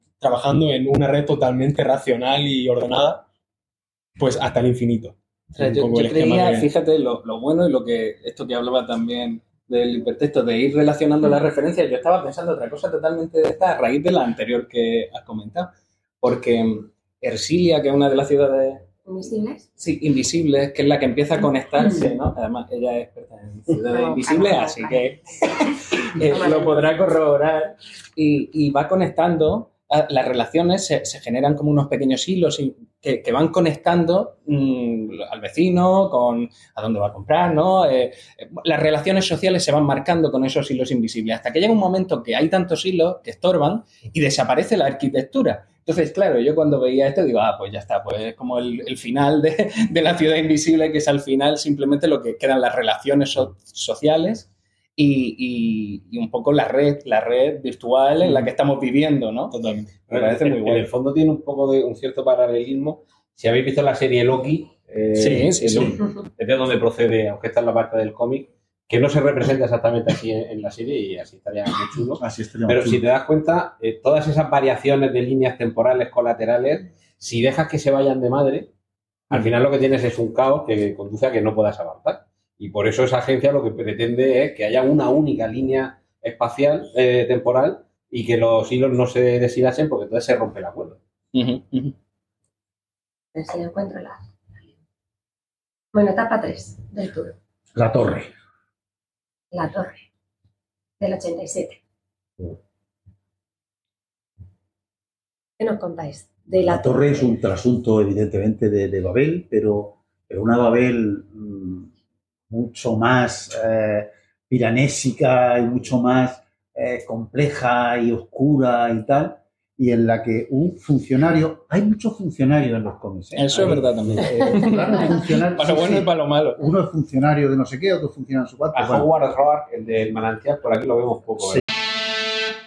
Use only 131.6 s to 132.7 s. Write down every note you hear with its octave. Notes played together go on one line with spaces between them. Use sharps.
A3 A4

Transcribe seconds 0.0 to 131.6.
trabajando en una red totalmente racional y ordenada, pues hasta el infinito. O sea, yo, yo creía, que- fíjate, lo, lo bueno y lo que esto que hablaba también del hipertexto, de ir relacionando las referencias, yo estaba pensando otra cosa totalmente de esta a raíz de la anterior que has comentado, porque mm, Ersilia, que es una de las ciudades invisibles. sí, invisibles, que es la que empieza a conectarse, ¿no? Además, ella es experta en ciudades No, invisibles, claro, así que eh, lo podrá corroborar y, y va conectando. Ah, Las relaciones se, generan como unos pequeños hilos que, van conectando mm, al vecino con a dónde va a comprar, ¿no? Eh, eh, las relaciones sociales se van marcando con esos hilos invisibles hasta que llega un momento que hay tantos hilos que estorban y desaparece la arquitectura. Entonces, claro, yo cuando veía esto digo, ah, pues ya está, pues es como el, final de, de la ciudad invisible, que es al final simplemente lo que quedan las relaciones so- sociales y, y- y un poco la red, la red virtual en la que estamos viviendo, ¿no? Totalmente. Me parece en, muy en guay. el fondo tiene un poco de un cierto paralelismo. Si habéis visto la serie Loki, eh, Sí, sí, es, sí. de- es de donde procede, aunque esta es la parte del cómic, que no se representa exactamente así en, en la serie y así estaría muy chulo. Así estaría Pero muy si chulo. te das cuenta, eh, todas esas variaciones de líneas temporales colaterales, si dejas que se vayan de madre, al final lo que tienes es un caos que conduce a que no puedas avanzar. Y por eso esa agencia lo que pretende es que haya una única línea espacial, eh, temporal, y que los hilos no se deshilachen porque entonces se rompe el acuerdo. Ujú. A ver si encuentro la. Bueno, etapa 3 del tour. La torre. La torre. Del 87. ¿Qué nos contáis? De la, La torre es un trasunto, evidentemente, de, de Babel, pero, pero una Babel mm, mucho más eh, piranésica y mucho más eh, compleja y oscura y tal, y en la que un funcionario, hay muchos funcionarios en los cómics. ¿eh? Eso es verdad también. eh, claro, Para lo bueno sí. y para lo malo. Uno es funcionario de no sé qué, otro funcionario en su cuarto. A bueno. Howard Roark, el del manantial, por aquí lo vemos poco, Sí.